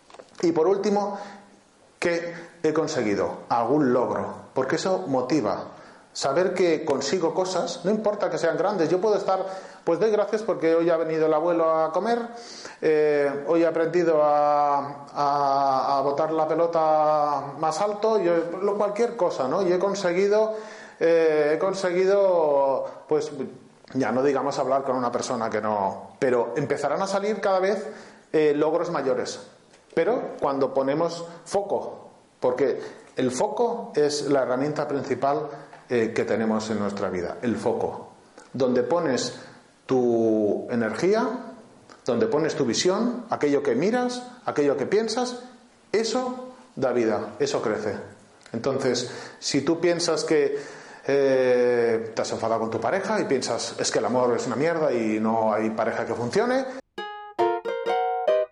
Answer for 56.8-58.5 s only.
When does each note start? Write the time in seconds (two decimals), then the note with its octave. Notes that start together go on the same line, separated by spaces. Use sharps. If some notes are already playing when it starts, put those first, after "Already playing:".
56.98 G#4
57.39 F4 A4 A#4 F5
57.65 A#4 C5
57.86 A#4 C5 F#5
58.27 G4 B4 C5 D#5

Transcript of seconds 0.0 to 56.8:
Y por último, ¿qué he conseguido? Algún logro, porque eso motiva, saber que consigo cosas, no importa que sean grandes, yo puedo estar, pues doy gracias porque hoy ha venido el abuelo a comer, eh, hoy he aprendido a, a, botar la pelota más alto, yo, cualquier cosa, ¿no? Y he conseguido, eh, he conseguido, pues, ya no digamos hablar con una persona que no, pero empezarán a salir cada vez eh, logros mayores, pero cuando ponemos foco, porque el foco es la herramienta principal eh, que tenemos en nuestra vida, el foco, donde pones tu energía, donde pones tu visión, aquello que miras, aquello que piensas, eso da vida, eso crece. Entonces, si tú piensas que eh, te has enfadado con tu pareja y piensas es que el amor es una mierda y no hay pareja que funcione,